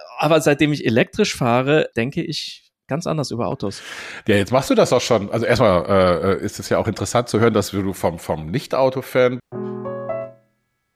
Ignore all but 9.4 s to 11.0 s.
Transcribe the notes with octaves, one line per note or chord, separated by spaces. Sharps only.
B2 G#3
C#5
E5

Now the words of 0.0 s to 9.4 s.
aber seitdem ich elektrisch fahre, denke ich ganz anders über Autos. Ja, jetzt machst du das auch schon. Also erstmal äh, ist es ja auch interessant zu hören, dass du vom, vom Nicht-Auto-Fan